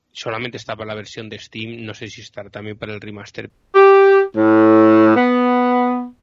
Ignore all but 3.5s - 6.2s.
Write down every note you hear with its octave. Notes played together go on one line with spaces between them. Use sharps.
G4
A2
B3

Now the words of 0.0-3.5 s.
solamente está para la versión de Steam, no sé si estará también para el remaster,